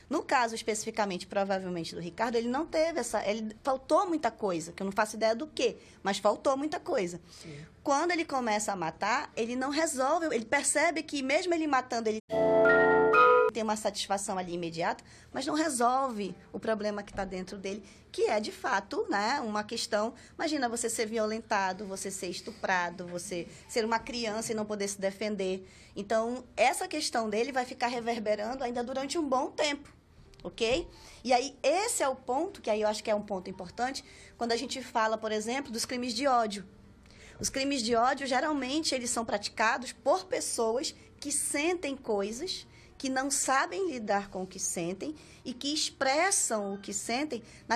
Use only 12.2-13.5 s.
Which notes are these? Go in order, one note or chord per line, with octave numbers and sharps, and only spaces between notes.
F2 D3 A4 E5
F6 A#6
A4 B4 D#6 F6 D#7